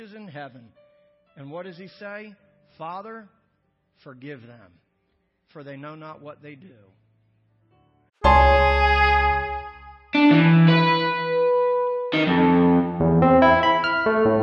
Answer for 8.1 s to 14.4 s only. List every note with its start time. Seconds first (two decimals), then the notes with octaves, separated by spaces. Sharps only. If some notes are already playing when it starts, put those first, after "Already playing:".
8.24 C#2 G#4 C#5 G#5 A5 C6
10.14 D4
10.31 E3
10.69 B4
12.13 D#3
12.27 F2
13.00 E2
13.22 C4
13.42 E4
13.63 B5
13.84 F6
14.06 A3
14.25 A2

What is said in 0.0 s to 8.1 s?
is in heaven. And what does he say? Father, forgive them, for they know not what they do.